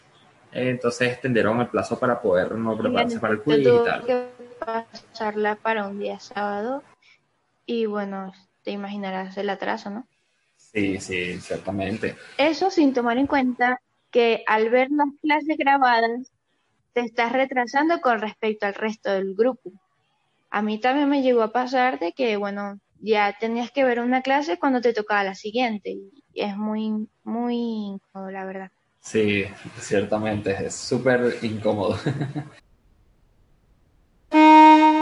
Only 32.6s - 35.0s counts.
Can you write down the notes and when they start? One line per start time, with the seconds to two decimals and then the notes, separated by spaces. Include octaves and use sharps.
34.33 D#4 A#5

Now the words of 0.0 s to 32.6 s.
Entonces extendieron el plazo para poder no prepararse para el quiz y tal. que pasarla para un día sábado y bueno, te imaginarás el atraso, ¿no? Sí, sí, ciertamente. Eso sin tomar en cuenta que al ver las clases grabadas te estás retrasando con respecto al resto del grupo. A mí también me llegó a pasar de que, bueno, ya tenías que ver una clase cuando te tocaba la siguiente y es muy, muy incómodo, la verdad. Sí, ciertamente, es súper incómodo.